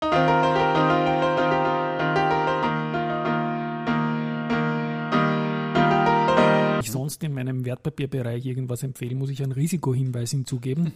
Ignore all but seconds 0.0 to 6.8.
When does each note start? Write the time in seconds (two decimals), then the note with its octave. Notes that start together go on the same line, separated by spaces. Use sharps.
0.02 D#4
0.12 D#3 C4 F4
0.28 A#4
0.43 C5
0.55 G4
0.60 A#4
0.75 D#3 C4 D#4
0.90 F4
1.06 G5
1.22 C5
1.37 D#3 C4 F4
1.51 G4
1.65 F4
1.99 D#3 C4 F4
2.16 G4
2.31 A#4
2.47 C5
2.63 D#3 A#3 A#5
2.94 F4
3.10 D#4
3.25 D#3 A#3 F4
3.87 D#3 A#3
4.50 D#3 A#3
5.12 D#3 G3 A#3 D#4
5.75 D#3 G3 A#3 F4
5.91 G4
6.06 A#4
6.28 C5
6.37 D#3 G3 A#3 D#5